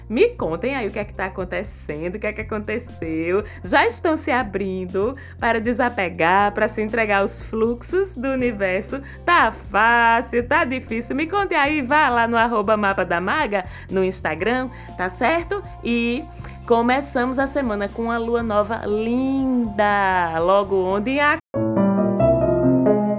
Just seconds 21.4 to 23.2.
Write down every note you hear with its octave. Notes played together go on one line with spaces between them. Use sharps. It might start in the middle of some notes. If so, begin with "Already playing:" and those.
A2 C#5
G3 D5
A#2 D#5
C2 E5
F3 D#5
C3
G#3